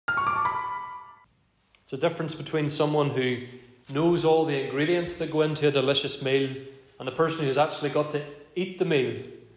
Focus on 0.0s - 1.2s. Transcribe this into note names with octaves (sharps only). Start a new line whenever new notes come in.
F6
C#6
D6
A5
B5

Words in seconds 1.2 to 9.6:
It's a difference between someone who knows all the ingredients that go into a delicious meal and the person who's actually got to eat the meal